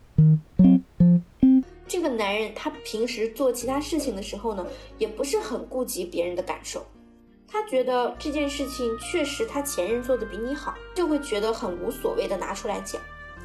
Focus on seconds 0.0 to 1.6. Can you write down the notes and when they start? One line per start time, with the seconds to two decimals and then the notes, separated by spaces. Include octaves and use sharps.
0.18 D#3
0.59 F#3
0.64 C4
1.00 F3
1.43 C4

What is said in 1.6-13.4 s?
这个男人他平时做其他事情的时候呢，也不是很顾及别人的感受，他觉得这件事情确实他前任做的比你好，就会觉得很无所谓的拿出来讲。